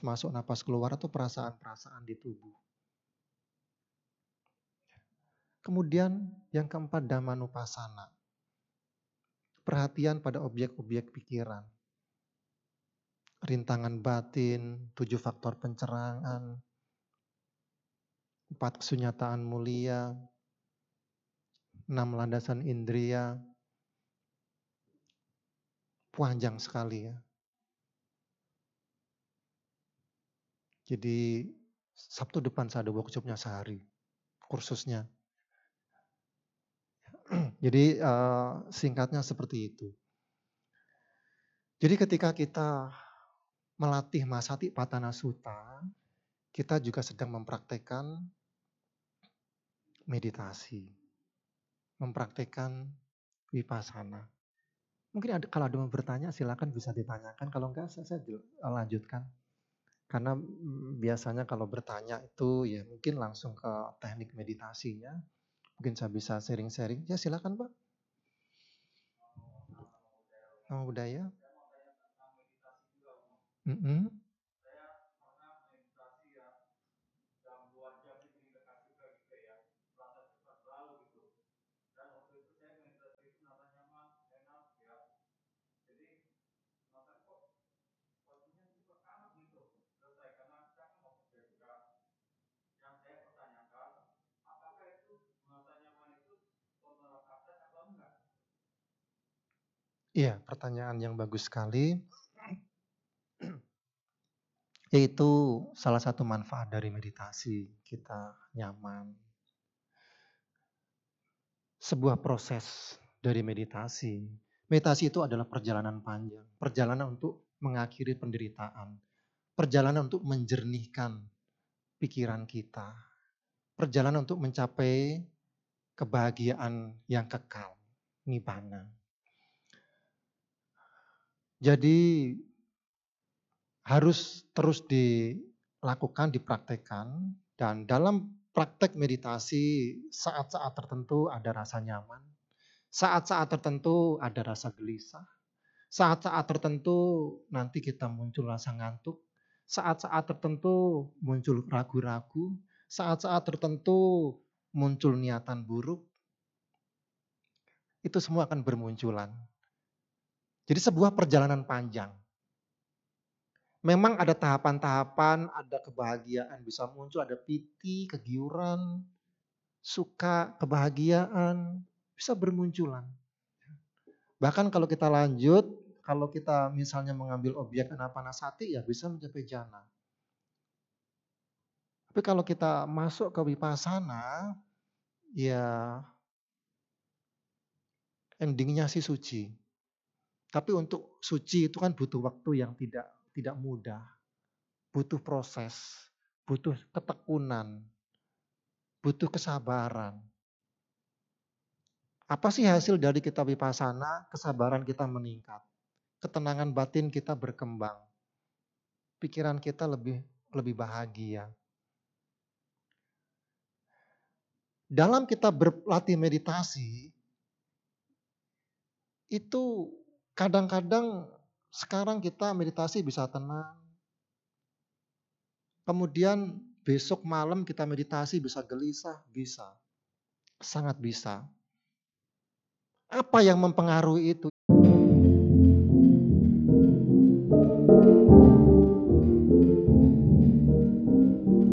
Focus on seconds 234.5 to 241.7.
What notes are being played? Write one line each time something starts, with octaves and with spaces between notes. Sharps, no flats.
G2 F3 A3 D4
F2 D3 F3 A3
F2 C3 F3 A3 C4
C3 F3 A#3
D#2 D#3 G3
C3 F3 A3 D#4 A#4
C3 G3 C4 F4
D3 A3 D4 A4 D#5
G3 A#3 F4 A4 D#5
D2 C3 G3 D4 G4
G3 D4 G4
D#2 D#3 A#3 F4
F3 C4 F4 A4
D2 C3 D#3
D2 D3 G3 A#3
G3 A#3 D#4 A#4
G3 C4 D#4 A#4
G3 A#3 F4